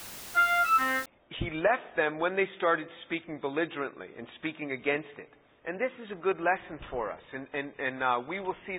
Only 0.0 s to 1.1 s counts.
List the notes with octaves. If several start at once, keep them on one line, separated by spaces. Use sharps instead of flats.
F5
E6
C4